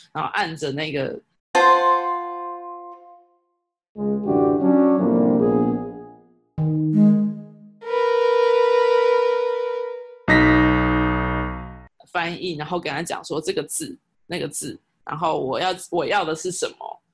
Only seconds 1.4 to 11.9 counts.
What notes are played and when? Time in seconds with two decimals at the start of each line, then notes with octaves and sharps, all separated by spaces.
1.55 F4 C5 F#5 A5
3.97 C#2 G#3
4.26 A1 F#2 D3 D4 F#4 G4
4.62 F#3 C#4 D4
4.99 A2 C3 F3 G3 A#3 D4
5.39 A#1 B3 G#4
6.58 D#3
6.93 G#3
7.85 A#4 B4
10.28 B1 D#4 A#6 B6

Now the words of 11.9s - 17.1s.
翻译，然后跟他讲说这个字那个字，然后我要我要的是什么？